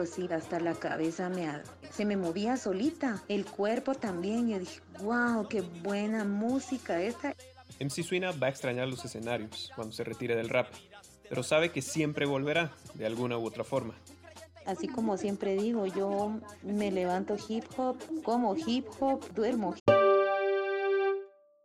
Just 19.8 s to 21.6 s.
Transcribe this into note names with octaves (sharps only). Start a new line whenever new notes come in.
G4 D5